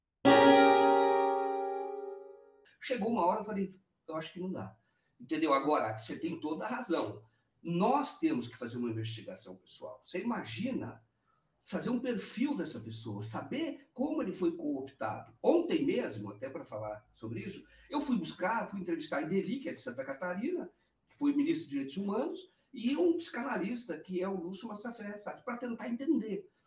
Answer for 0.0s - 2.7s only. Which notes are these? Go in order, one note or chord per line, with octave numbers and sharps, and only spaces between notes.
C#4 G4 G#4 A#4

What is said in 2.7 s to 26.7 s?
Chegou uma hora eu falei, eu acho que não dá. Entendeu? Agora, você tem toda a razão. Nós temos que fazer uma investigação pessoal. Você imagina fazer um perfil dessa pessoa, saber como ele foi cooptado. Ontem mesmo, até para falar sobre isso, eu fui buscar, fui entrevistar a Ideli, que é de Santa Catarina, que foi ministro de Direitos Humanos, e um psicanalista, que é o Lúcio Massafé, sabe? Para tentar entender.